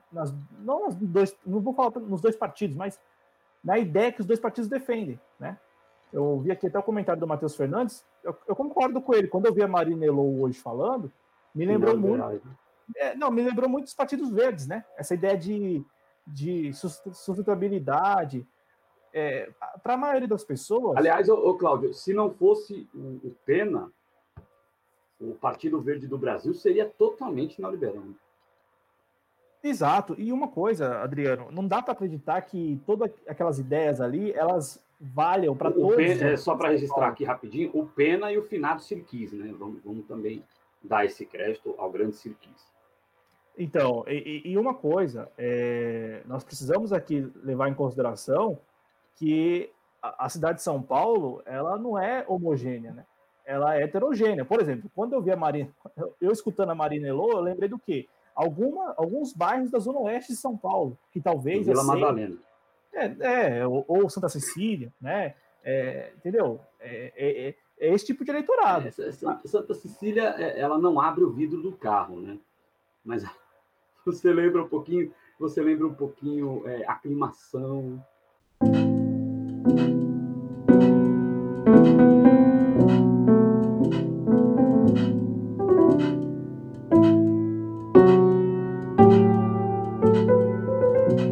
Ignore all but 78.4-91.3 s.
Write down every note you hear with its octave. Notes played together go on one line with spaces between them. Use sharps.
A2 E3 C4
C3 E3 B3
C3 F#3 B3
A3
C3 E3 B3
B3
C4
B2 F#3
A3
C3 E3
A3
B3
C4
A3
A2 F#3 B3
G4
F#4
E4
C3 E3 D4
A2 E3 E4
C3 F#3 F#4
A2 F#3 G4
A2 F#3 A4
B4
C5
B4
C5
B2 F#3